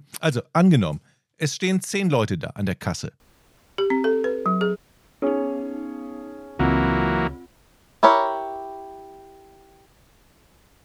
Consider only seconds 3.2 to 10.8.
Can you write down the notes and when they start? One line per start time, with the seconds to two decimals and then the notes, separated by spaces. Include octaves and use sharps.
3.78 G4
3.90 C4
4.04 A4
4.24 B4
4.46 F#3
4.61 G#4
5.22 B3 C#4 D#4 G#4
6.59 C#2 E3 F#3 A#3 C4 F4
8.03 E4 G4 A#4 C#5